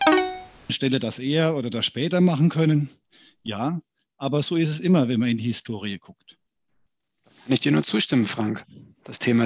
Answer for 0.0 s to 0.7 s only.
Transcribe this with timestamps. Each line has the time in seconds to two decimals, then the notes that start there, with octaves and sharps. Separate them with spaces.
0.01 G5
0.07 D#4
0.12 F#4
0.17 F#5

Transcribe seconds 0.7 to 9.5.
Stelle das eher oder das später machen können. Ja, aber so ist es immer, wenn man in die Historie guckt. Kann ich dir nur zustimmen, Frank. Das Thema